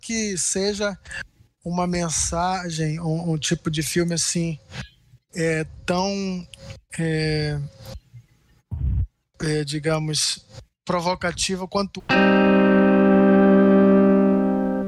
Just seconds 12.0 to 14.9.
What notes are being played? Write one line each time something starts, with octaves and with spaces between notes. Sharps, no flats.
G3 C4 D#4